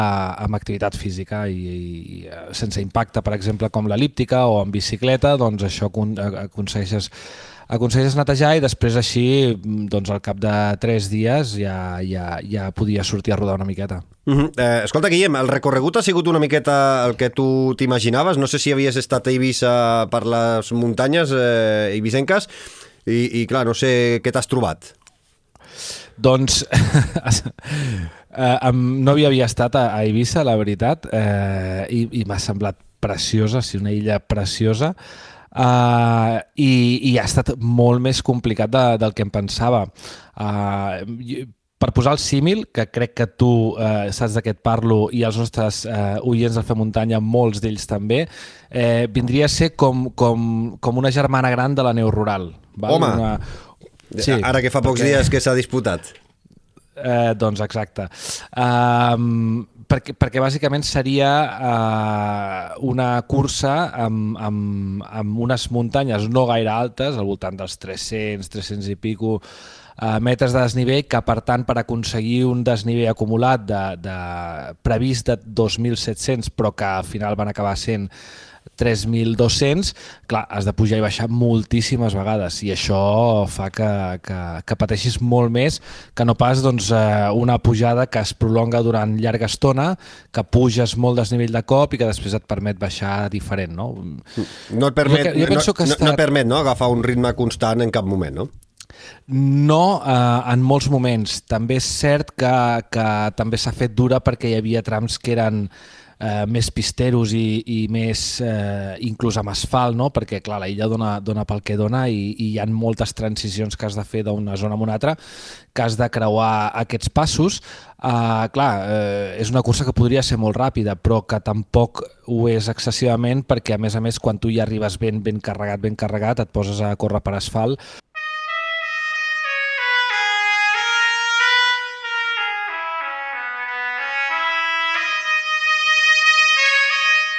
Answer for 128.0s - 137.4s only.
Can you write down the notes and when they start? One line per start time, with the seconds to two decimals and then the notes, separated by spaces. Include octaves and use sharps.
128.16 D#5
128.48 E5
128.81 D#5
129.13 D#5
129.45 C#5
129.78 B4
130.10 G#4
130.74 A#4
131.40 B4
132.04 A#4
132.37 G#4
132.69 E4
133.02 C#4
133.33 B3
133.66 B3
133.98 C#4
134.30 E4
134.96 D#5
136.25 D#5
136.57 C#5
136.90 D#5